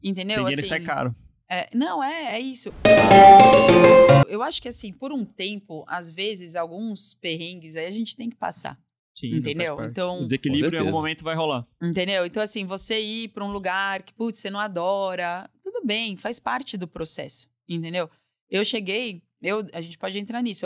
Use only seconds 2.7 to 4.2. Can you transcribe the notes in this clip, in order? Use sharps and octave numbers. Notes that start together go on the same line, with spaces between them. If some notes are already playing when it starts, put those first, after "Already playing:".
D#5
G2
G3
G4
C5
C#5
F3
C5
C#3